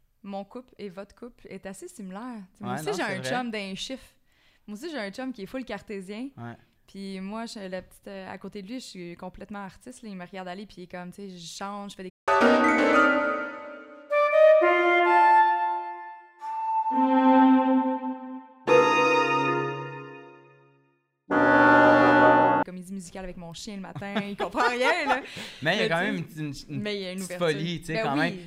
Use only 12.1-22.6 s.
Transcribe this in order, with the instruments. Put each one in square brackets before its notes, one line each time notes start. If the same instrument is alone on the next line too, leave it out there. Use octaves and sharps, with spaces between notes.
[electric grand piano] G4 C#5 E5 A5 D#6 F#6
A#3 B3 C#4 D#4 A#4
B6 C#7
C4 D4 D#4 A4 C#5
D5 D#6 F6
[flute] D5
D#5
F4
A5
[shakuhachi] A5
[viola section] C4
[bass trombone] C#3 [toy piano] D#4 A#4 B4 [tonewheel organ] F4 [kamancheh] A#5 D#6
[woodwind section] D#2 B2 F#3 C#4 D4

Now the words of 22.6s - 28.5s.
comédies musicales avec mon chien le matin. il comprend rien, là. Mais il y a quand même une, une, folie, tu sais, ben quand même.